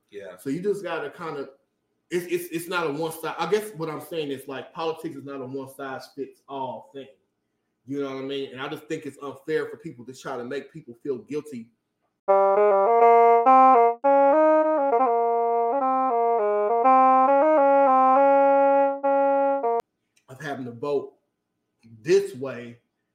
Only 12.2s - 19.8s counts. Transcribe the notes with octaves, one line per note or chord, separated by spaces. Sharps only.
G3
G#3
G3
A#3
A#3
C4
A#3
C#4
D#4
D#4
C#4
A#3
C4
A#3
C#4
C4
A#3
G#3
A#3
C4
C#4
D#4
C#4
C4
C#4
C#4
A#3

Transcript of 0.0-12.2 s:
Yeah. So you just got to kind of. It's, it's, it's not a one size. I guess what I'm saying is like politics is not a one size fits all thing. You know what I mean? And I just think it's unfair for people to try to make people feel guilty